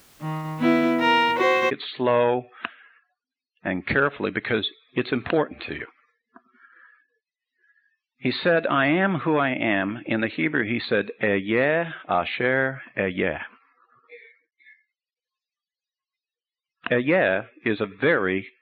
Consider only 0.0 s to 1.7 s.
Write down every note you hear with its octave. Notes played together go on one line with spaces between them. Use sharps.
D#3
B3 E4
A#4
F#4 C5